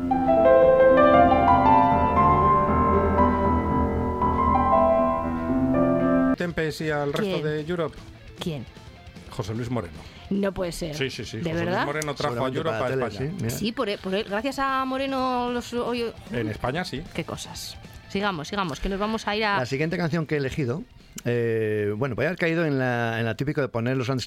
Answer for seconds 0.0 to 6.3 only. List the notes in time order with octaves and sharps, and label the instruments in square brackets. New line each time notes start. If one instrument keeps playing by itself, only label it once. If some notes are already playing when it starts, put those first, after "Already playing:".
Already playing: [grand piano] F2
[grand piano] E3 [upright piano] G5
[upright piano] E5
[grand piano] A3
[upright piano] C5
[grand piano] E3 [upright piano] C5
[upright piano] C5
[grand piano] F2
[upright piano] D5
[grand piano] E1 [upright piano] F5
[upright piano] G5
[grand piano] C3
[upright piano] B5
[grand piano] G3 [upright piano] A5
[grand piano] E1
[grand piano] D2 [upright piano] C6
[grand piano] G3
E1
G3
[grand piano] E2 [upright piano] B5
[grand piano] E1
E1
B2
[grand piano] E1 [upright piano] B5
[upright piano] C6
[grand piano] E1
[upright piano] G5
[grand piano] B3 [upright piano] E5
[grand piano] E2
E2
C3
[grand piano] F3 [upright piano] D5
[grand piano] C4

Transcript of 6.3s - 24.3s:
Tempest y al resto de Europe? ¿Quién? José Luis Moreno. No puede ser. Sí, sí, sí. ¿De José verdad? Luis Moreno trajo a para a España. tele, sí. Sí, por, por él- gracias a Moreno los oye, En España sí. qué cosas. Sigamos, sigamos, que nos vamos a ir a La siguiente canción que he elegido, eh, bueno, voy a haber caído en la, en la típico de poner los grandes